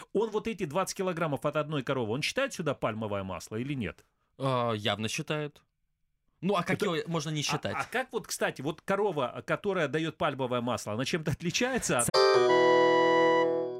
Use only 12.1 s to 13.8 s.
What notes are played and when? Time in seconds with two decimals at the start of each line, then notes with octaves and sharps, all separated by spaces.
12.14 G4 A4 C5 D#5 D6
12.34 B2
12.49 E3 B5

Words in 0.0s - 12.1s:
Он вот эти 20 килограммов от одной коровы, он считает сюда пальмовое масло или нет? Э, явно считает. Ну, а как его можно не считать? А, а как вот, кстати, вот корова, которая дает пальмовое масло, она чем-то отличается Это